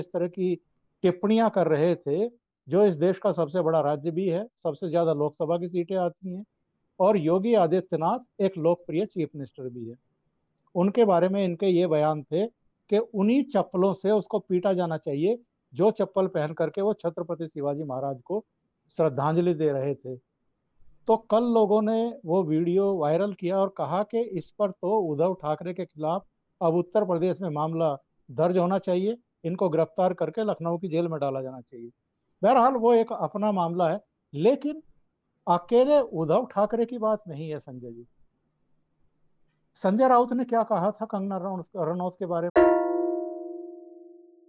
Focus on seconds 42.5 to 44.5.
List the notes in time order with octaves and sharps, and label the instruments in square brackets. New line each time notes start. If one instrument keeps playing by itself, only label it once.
[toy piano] E4 F4 G4 B4 D#5 F5